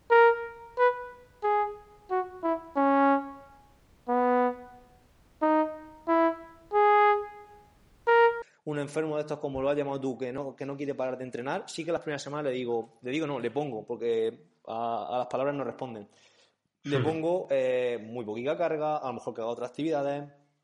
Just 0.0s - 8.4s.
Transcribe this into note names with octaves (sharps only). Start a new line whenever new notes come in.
A#4
B4
G#4
F#4
E4
C#4
B3
D#4
E4
G#4
A#4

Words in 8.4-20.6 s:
un enfermo de estos como lo has llamado tú, que no, que no quiere parar de entrenar, sí que las primeras semanas le digo, le digo no, le pongo, porque a, las palabras no responden. Le pongo eh, muy poquita carga, a lo mejor que haga otras actividades,